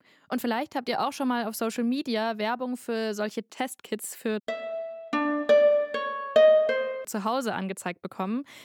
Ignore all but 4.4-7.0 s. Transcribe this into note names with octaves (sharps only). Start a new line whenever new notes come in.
E5
D4
D5
C#5
D#5
C5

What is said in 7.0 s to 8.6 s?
zu Hause angezeigt bekommen,